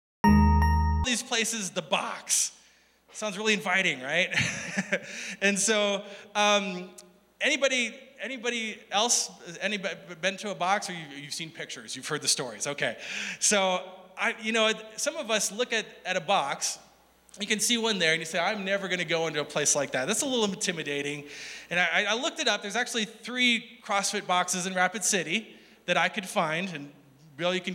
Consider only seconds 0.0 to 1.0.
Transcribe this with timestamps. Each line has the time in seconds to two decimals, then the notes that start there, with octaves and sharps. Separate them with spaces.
0.24 D#2 D#3 G#3 A#5
0.62 A#5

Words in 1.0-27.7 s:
these places the box. Sounds really inviting, right? and so, um, anybody, anybody else, anybody been to a box or you, you've seen pictures? You've heard the stories. Okay, so I, you know, some of us look at, at a box you can see one there and you say, I'm never going to go into a place like that. That's a little intimidating. And I, I, looked it up. There's actually three CrossFit boxes in Rapid City that I could find. And Bill, you can